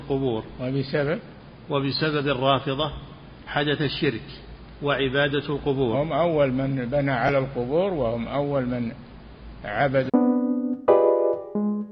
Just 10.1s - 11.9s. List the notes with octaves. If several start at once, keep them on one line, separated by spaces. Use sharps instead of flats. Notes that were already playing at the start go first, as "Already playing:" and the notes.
B3 C4 D4
F4 G4 G#4 B4 D5 D#5
G#3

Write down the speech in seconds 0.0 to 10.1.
القبور. وبسبب؟ وبسبب الرافضة حدث الشرك وعبادة القبور. هم أول من بنى على القبور وهم أول من عبد